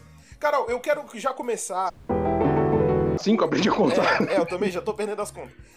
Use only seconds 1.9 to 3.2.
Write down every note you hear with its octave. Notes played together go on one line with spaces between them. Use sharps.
E1 G4 B4
E4 G4
E2 D3 F#4 A4
F#4 A4
E1 A4
B4
F#4 A4